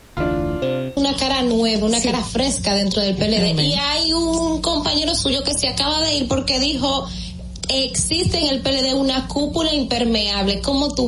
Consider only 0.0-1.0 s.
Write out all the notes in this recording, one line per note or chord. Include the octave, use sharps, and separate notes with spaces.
F1 D2 E3 D4 F4
C3 C5